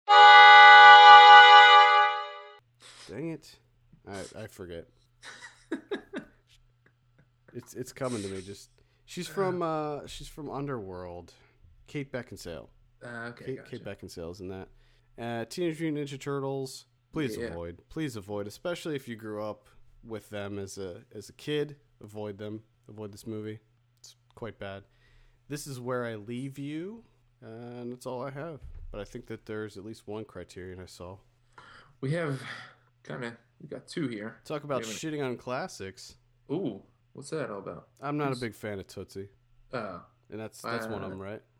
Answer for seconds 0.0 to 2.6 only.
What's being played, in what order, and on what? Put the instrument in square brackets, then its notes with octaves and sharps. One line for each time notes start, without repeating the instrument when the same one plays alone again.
[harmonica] G#4 B4 D5